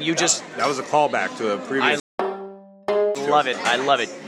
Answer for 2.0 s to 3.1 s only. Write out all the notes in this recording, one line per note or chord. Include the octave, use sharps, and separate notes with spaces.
G3
G#3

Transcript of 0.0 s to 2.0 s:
You just That was a callback to a previous.